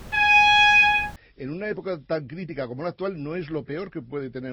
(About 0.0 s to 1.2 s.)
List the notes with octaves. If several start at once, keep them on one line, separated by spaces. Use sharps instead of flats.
G#5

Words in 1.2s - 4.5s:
en una época tan crítica como la actual, no es lo peor que puede tener